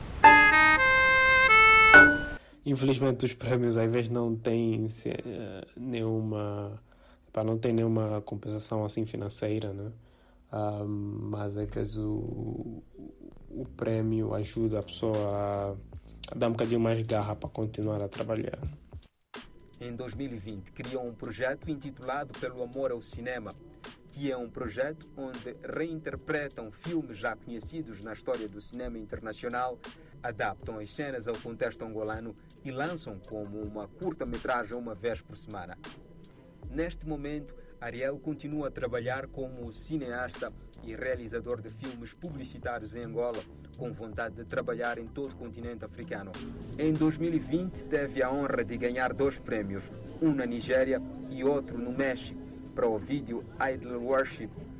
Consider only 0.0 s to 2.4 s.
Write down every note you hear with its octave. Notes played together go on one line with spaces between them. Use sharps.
G#4 A5
D#4
C5
A4
F#6